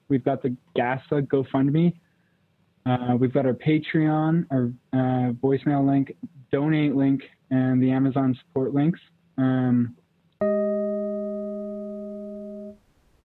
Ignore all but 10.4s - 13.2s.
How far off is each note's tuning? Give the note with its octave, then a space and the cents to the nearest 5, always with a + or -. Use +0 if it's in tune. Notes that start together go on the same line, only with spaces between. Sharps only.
G#3 +0 G4 +0 D#5 +0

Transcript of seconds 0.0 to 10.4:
We've got the GASA GoFundMe. Uh, we've got our Patreon, our uh, voicemail link, donate link, and the Amazon support links. Um,